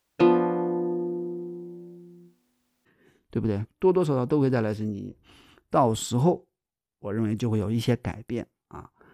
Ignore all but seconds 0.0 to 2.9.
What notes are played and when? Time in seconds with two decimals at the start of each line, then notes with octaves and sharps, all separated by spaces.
0.19 F3 B3 D4